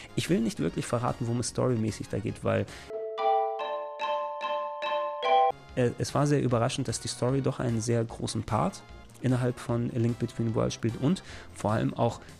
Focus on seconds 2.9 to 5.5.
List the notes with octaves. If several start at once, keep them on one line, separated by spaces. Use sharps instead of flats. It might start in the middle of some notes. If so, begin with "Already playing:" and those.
Already playing: A4 E5
A4 E5 G5 B5 D6
D5 A5 C6
D5 A5 C6
D5 A5 C6
D5 A5 C6
B4 E5 G5 C6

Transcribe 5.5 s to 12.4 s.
äh, es war sehr überraschend, dass die Story doch einen sehr großen Part innerhalb von A Link Between Worlds spielt und vor allem auch,